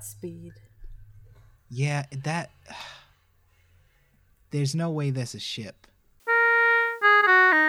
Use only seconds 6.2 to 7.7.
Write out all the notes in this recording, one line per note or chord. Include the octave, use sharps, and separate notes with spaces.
A#4
G#4
G#4
F#4
D#4